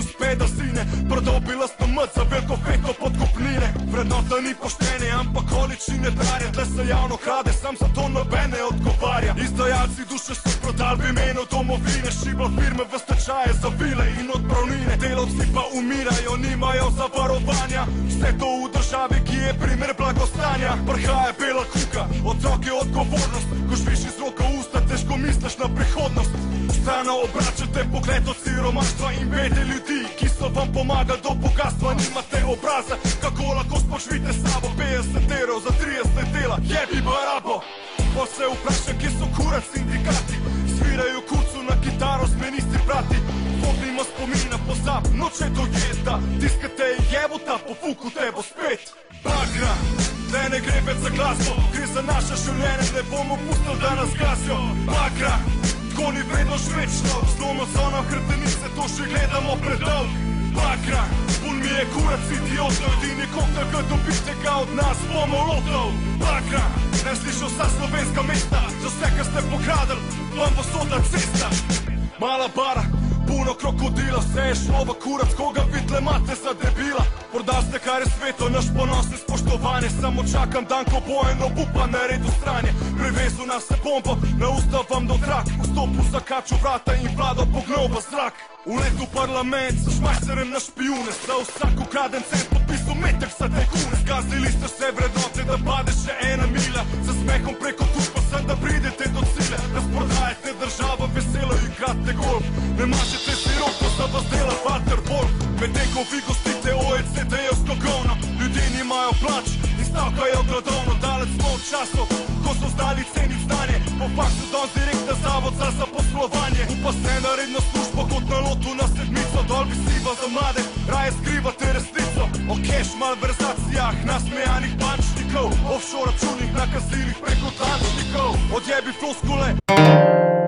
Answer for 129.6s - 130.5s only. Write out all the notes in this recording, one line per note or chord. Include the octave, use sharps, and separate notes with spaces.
G3
D#3
F3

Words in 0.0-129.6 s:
uspe da sine Prodobi lastno mrt za veliko feto podkupnine. Vrednota ni poštene, ampak količine trare Tle se javno krade, sam za to nobene odgovarja. Izdajalci duše so prodali v imenu domovine Šibla firme v stečaje za vile in odpravnine. Delovci pa umirajo, nimajo zavarovanja. Vse to v državi, ki je primer blagostanja. Prhaja bela kuka, otrok je odgovornost. Ko žviš iz roka usta, težko misliš na prihodnost. Strano obračate pogled od siromaštva in bede ljudi Ki so vam pomagali do bogatstva, nimate obraza Kako lahko sploh živite sabo, 50 evrov za 30 dela, jebi barabo. Pa se vprašam, kje so kurac sindikati? Svirajo kucu na kitaro z ministri brati. Vodnimo spomina pozab, noče to jezda. Tiskate jebota, po fuku te bo spet. Bakra, ne ne gre več za glasbo. Gre za naše življenje, ne bomo pustili, da nas gasijo Bakra, tako ni vredno žvečno Zlomo so nam hrbtenice, to še gledamo predolg. Bakra, pun mi je kurac idiotov Edini koktel, ki dobite ga od nas bomo lotov. Bakra, slišal vsa slovenska mesta Za vse, kar ste pokradili, vam bo sota cesta Mala bara, puno krokodila Vse je šlo v kurac, koga vidle mate za debila. Morda ste kar je sveto, naš ponos in spoštovanje Samo čakam dan, ko bo eno bupa na redu stranje Privezu nas se bombo, na usta vam do trak Vstopu zakaču vrata in vlado pognil v zrak. V letu parlament s šmajserem na špijune Za vsak ukraden cent podpisu metek za tekune Zgazili ste vse vrednote, da pade še ena mila Za smehom preko tuš pa sem, da pridete do cilja Razprodajate državo, veselo igrate golf. Ne mačete si roko, da vas dela Waterwolf Medtem ko vi gostite OECD-evsko govno Ljudje nimajo plač. In stavkajo gladovno Dalec smo v času, ko so znali ceniti znanje Po faktu don direkt na zavod za zaposlovanje. Upa se na redno službo kot na lotu na sedmico. Dol bi siva za mlade, raje skrivate resnico. O cash malverzacijah, nasmejanih bančnikov Offshore računih, nakazilih preko tančnikov Odjebi floskule